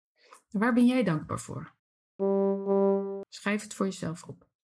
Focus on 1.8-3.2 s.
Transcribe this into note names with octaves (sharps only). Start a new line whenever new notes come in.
G3
G3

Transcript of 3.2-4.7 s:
Schrijf het voor jezelf op.